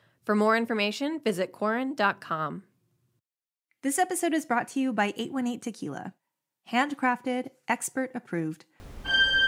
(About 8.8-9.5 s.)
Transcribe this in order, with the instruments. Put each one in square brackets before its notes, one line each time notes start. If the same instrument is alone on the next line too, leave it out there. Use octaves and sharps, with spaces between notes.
[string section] G6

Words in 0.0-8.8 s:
For more information, visit Korin.com. This episode is brought to you by 818 Tequila. Handcrafted, expert approved,